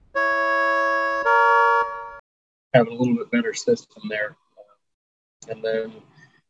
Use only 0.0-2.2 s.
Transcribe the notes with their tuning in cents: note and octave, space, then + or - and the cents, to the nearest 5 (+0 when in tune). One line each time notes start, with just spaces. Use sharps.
E4 +0 C#5 +0
A#4 +0 C#5 +35